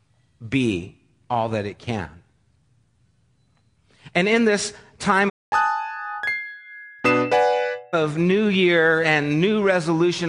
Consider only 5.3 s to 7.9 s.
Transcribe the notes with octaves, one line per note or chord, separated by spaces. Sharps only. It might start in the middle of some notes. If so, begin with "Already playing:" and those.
G#5 A5 D#6 F#6
G#6 C7
B2 D4 B4 D#6 C7 E7
B4 D5 F#5 G#5